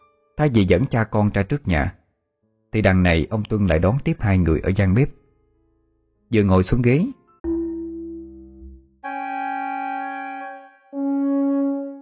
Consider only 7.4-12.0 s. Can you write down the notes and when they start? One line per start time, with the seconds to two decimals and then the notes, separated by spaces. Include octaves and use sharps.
7.44 C2 E4
9.04 C#4 G5 G#5
10.94 C#4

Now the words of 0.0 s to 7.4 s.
Thay vì dẫn cha con ra trước nhà. Thì đằng này, ông Tuân lại đón tiếp hai người ở gian bếp. Vừa ngồi xuống ghế,